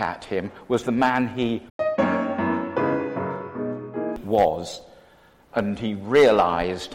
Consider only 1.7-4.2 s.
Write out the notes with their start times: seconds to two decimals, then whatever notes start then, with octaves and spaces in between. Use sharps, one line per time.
1.79 D#5
1.98 F#2 D#3 A#3 C#4 C#5
2.38 F#2 E3 B3
2.77 E2 C#3 G#3 D#4 B4
3.16 F#2 C#3 F#3
3.55 B2 G#3 D#4
3.94 E3 A#3 D#4 G#4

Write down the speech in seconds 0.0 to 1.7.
at him was the man he